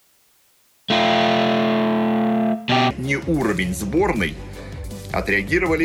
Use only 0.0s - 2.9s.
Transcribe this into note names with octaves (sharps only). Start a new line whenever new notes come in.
A3 F4
B2 G4